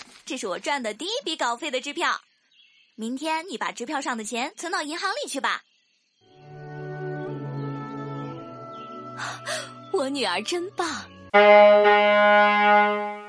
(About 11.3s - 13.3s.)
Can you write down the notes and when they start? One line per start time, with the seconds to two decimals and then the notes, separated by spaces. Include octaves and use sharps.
11.34 G#3
11.85 G#3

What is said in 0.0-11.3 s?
这是我赚的第一笔稿费的支票。明天你把支票上的钱存到银行里去吧。我女儿真棒，